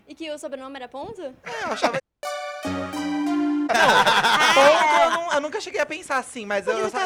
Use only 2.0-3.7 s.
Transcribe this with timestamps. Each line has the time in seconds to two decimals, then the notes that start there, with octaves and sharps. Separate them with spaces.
2.23 D5 F#5 D6
2.63 F#2 C#4 D#5
2.93 D4 G5 B5
3.26 F4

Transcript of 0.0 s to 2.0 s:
E que o sobrenome era ponto? É, eu achava...